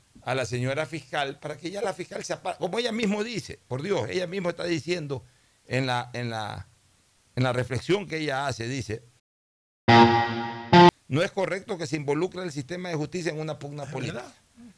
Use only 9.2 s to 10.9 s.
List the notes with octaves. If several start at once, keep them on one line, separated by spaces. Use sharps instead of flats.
A#2
F3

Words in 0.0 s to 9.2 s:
a la señora fiscal para que ya la fiscal se apa- como ella mismo dice, por Dios, ella misma está diciendo en la, en la, en la reflexión que ella hace, dice,